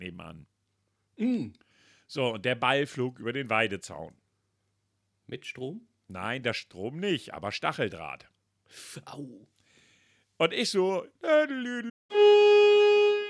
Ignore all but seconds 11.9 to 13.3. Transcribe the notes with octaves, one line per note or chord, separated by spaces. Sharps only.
G#4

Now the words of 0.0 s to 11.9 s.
nebenan. So, und der Ball flog über den Weidezaun. Mit Strom? Nein, der Strom nicht, aber Stacheldraht. Au. Und ich so,